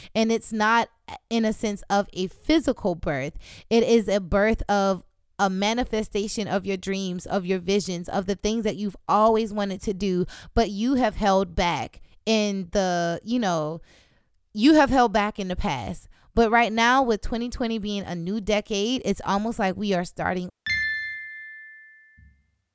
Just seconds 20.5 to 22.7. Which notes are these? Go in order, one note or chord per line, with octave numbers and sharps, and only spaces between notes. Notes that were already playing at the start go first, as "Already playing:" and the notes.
A6 C7